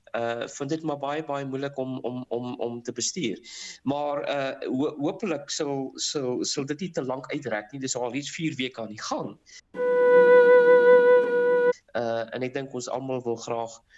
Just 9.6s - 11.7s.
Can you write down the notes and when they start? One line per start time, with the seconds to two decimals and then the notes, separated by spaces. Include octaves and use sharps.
9.79 B4
11.27 B4